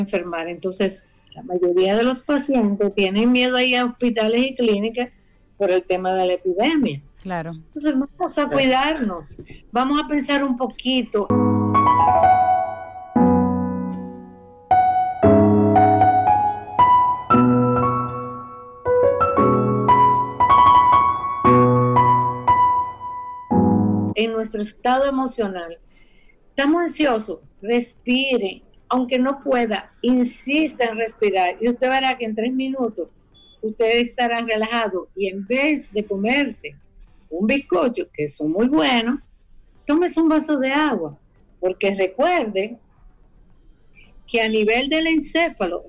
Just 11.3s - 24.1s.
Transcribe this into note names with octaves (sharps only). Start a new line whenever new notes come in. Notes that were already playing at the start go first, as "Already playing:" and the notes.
Already playing: G#2 G#3 B3 C#6
C#6
B5
G#5
F#5
E5
F#5
F#2 F#3 B3 G#5
F#5
G#2 G#3 C#4 E5
F#5
F#5
G#5
B5
B2 B3 E6
E6
C#6
B4
C#5
E6
B2 G#3 C#4 C#6
B5
B5
C#6
B5
C#6
B5
C#6
B2 B3 C#6
B5
B5
G#2 F#3 B3 G#5